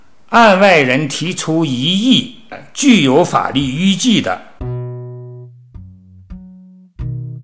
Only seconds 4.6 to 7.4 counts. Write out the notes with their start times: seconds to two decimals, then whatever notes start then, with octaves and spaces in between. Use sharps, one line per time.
4.61 B2
5.74 F#2
6.30 F#3
6.99 B2 D#3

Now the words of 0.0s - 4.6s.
案外人提出异议，具有法律依据的，